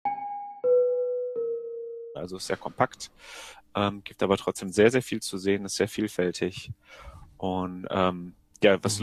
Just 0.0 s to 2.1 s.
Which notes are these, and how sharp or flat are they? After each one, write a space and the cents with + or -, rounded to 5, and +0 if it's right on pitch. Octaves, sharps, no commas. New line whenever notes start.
G#5 -35
B4 +5
A#4 -5